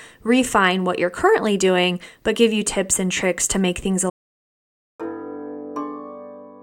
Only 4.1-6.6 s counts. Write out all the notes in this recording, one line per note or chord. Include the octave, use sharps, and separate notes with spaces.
G2 D3 B3 E4 A4
D4 G#4 D5 C6 C#6